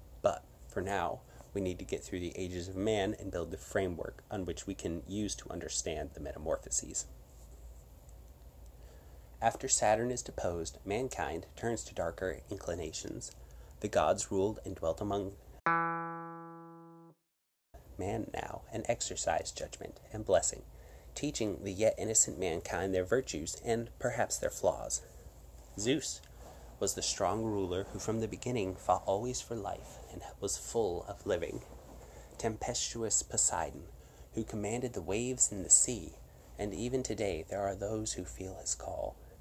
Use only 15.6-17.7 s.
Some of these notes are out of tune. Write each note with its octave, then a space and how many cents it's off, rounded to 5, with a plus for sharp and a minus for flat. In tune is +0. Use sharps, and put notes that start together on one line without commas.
E3 +15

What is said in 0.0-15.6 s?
But for now, we need to get through the ages of man and build the framework on which we can use to understand the metamorphoses. After Saturn is deposed, mankind turns to darker inclinations. The gods ruled and dwelt among